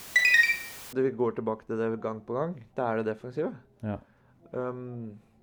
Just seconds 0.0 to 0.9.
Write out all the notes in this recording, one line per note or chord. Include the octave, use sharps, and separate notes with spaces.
B6
D#7
A#6
D7